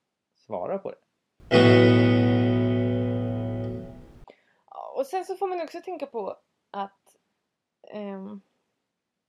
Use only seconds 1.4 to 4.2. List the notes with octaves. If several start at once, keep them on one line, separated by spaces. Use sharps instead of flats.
B1 A2 E3 B3 F#4 C#6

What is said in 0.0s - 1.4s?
svara på det.